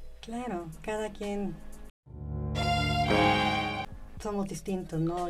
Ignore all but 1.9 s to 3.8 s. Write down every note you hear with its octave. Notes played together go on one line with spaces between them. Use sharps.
G#1 D2
F5
B1 G#2 G#3 C#5 G5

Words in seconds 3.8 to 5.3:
somos distintos, ¿no?